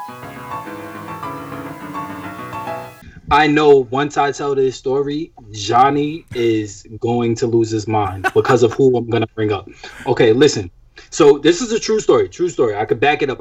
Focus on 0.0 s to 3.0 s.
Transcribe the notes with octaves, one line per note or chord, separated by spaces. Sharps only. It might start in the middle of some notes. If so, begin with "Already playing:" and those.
Already playing: G#5 B5
B2
C#2
B2
A1 A5 C#6
G#2 E3
A1
G#2 E3
E1 A5 C#6
D2 C#3 E3 B5 D6
E1
D2 C#3 E3
G#1
F#2 D3
G#1 A5 C#6
F#2 D3
B1
B2
B1 A5 C#6
B2 E5 G#5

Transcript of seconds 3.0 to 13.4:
I know once I tell this story, Johnny is going to lose his mind because of who I'm gonna bring up. Okay, listen. So this is a true story. True story. I could back it up.